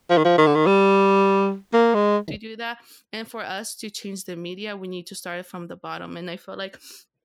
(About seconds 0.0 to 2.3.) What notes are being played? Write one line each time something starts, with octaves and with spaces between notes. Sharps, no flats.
F3
D#3
F3
D#3
D3
D#3
G3
A#3
G#3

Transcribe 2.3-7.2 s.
to do that. And for us to change the media, we need to start from the bottom. And I feel like